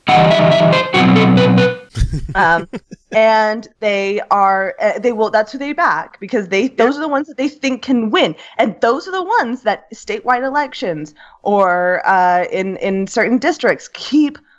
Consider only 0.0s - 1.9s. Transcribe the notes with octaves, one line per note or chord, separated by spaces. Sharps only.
E3 G3 D#4 F#5
E5
E5
C5
B2 F#3 C4 F#4
A4
B4
B4